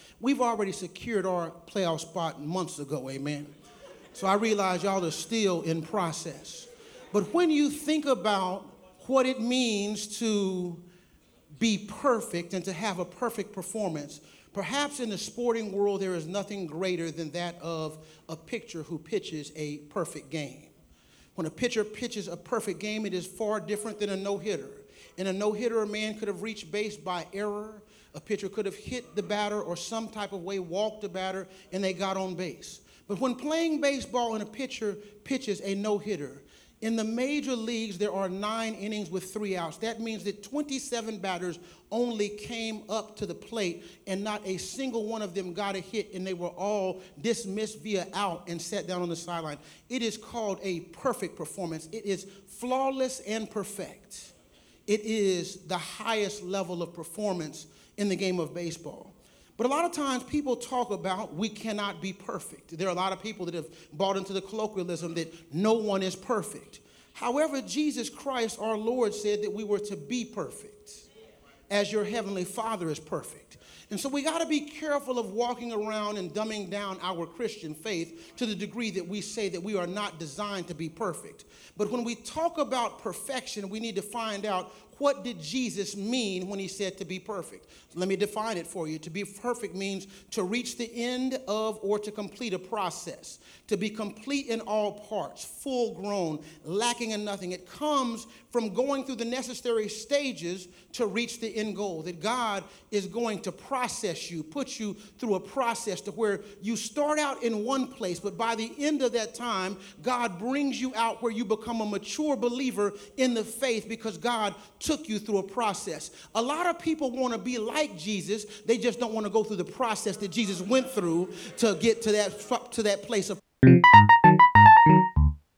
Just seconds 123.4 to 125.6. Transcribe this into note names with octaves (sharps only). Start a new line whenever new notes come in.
C3 F3
B5
G#2 A#5
A#5
D#3 F#3 A5
B5
G#2 A#5
A5
A#5
D#3 F#3
D2